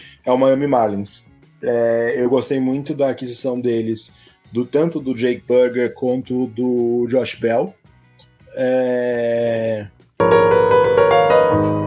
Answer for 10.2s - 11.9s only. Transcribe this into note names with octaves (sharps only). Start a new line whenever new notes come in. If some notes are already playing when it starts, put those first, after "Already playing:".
Already playing: A#1 G#2 F3 G#3 A#4 B4 C#5
A#4 C#5
B4
B4
B4
A#4 C#5
C#5 F5
B4 D#5
G#1 G#2 D#3